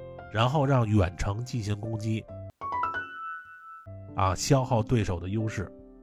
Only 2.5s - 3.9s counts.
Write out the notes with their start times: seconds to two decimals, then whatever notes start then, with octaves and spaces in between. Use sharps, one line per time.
2.61 C#6
2.72 B5
2.83 E6
2.94 F#6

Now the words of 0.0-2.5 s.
然后让远程进行攻击，